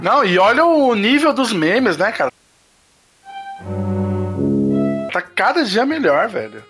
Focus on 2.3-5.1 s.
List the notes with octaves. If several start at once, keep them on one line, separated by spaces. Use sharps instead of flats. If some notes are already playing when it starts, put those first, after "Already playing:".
G5
G2 F#3
C#2
E5